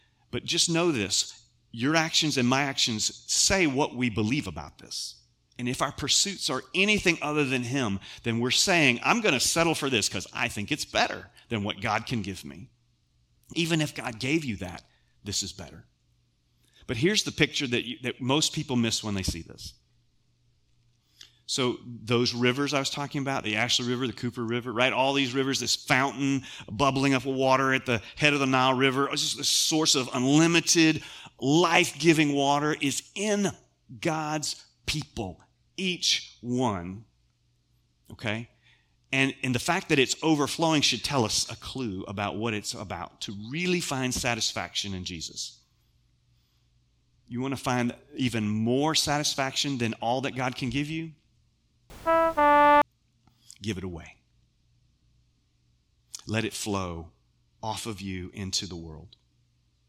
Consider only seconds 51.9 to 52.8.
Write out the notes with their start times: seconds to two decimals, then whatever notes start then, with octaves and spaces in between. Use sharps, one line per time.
52.07 E4
52.38 D4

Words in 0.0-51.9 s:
But just know this your actions and my actions say what we believe about this. And if our pursuits are anything other than Him, then we're saying, I'm going to settle for this because I think it's better than what God can give me. Even if God gave you that, this is better. But here's the picture that, you, that most people miss when they see this. So those rivers I was talking about, the Ashley River, the Cooper River, right? All these rivers, this fountain bubbling up with water at the head of the Nile River, just a source of unlimited, life-giving water is in God's people each one. Okay? And, and the fact that it's overflowing should tell us a clue about what it's about to really find satisfaction in Jesus. You want to find even more satisfaction than all that God can give you?